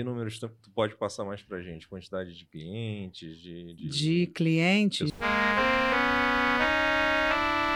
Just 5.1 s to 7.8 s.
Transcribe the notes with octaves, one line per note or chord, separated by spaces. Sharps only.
G#3 A#3
A#3 C4
B3 C#4
C#4 D#4
D4 E4